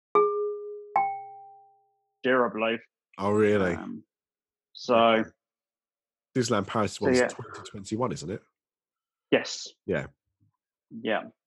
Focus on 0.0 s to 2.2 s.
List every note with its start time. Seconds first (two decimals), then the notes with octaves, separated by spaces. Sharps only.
0.15 G#4
0.96 G5